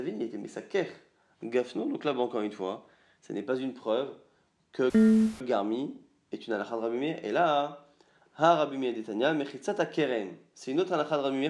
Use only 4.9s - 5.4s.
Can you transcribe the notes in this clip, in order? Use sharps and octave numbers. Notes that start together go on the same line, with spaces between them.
A3